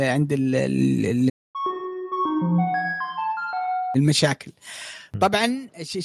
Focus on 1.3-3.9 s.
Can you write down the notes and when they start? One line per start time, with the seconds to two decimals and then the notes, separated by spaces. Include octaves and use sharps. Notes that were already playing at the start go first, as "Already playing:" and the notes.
1.55 C#6
1.66 F#4
2.12 C#6
2.25 D#4
2.41 F3
2.58 F#5
2.74 G#6
3.00 C6
3.18 A5
3.37 F6
3.53 F#5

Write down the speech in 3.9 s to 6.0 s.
المشاكل. طبعا